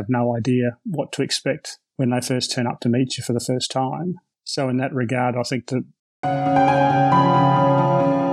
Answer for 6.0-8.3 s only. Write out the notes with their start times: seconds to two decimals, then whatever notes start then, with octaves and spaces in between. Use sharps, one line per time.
6.23 C#3 F#5
6.46 C#3
6.56 G5
6.67 C#3 G#5
6.90 C#3
7.12 F3 B5
7.34 C#3
7.56 C#3
7.78 F3
8.00 C#3